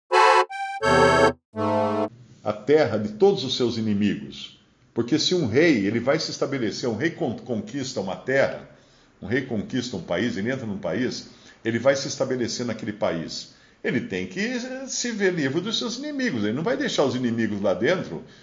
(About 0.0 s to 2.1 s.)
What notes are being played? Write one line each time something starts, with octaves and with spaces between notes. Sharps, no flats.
F#4 A4 C5 G#5 A5 B5
G5
E2 C3 A4 C#5 G6
G#2 A3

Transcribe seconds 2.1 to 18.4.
a terra de todos os seus inimigos. Porque se um rei, ele vai se estabelecer, um rei conquista uma terra, um rei conquista um país, ele entra num país, ele vai se estabelecer naquele país. Ele tem que se ver livre dos seus inimigos. Ele não vai deixar os inimigos lá dentro